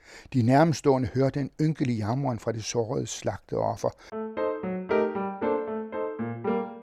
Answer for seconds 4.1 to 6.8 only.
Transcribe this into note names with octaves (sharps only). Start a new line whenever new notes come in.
A3
D#4 A4 C5
F#3
A3 D#4 G4 A#4
G3
A#3 D4 A4 C5
A3
D#4 A4 C5
A#2
G3 A#3